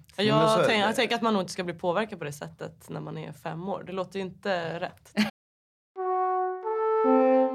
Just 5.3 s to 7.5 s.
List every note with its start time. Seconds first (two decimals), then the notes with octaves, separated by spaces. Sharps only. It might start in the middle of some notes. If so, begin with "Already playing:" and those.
5.98 F#4
6.65 A4
7.05 C4